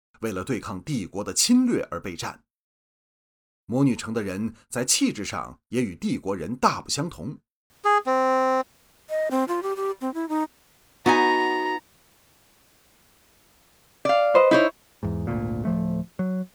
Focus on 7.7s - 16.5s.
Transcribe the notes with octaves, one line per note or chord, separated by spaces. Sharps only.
G#4
C4
D#5
C4
F4
G4
G4
C4
E4
D#4
B3 D#4 F#4 G#5 A#5
D5 F5
B4 C5 D#5
D#4 E4 C5 C#5
E2 G#2
G#1 D2 A#2
D1 F3 A3
F#3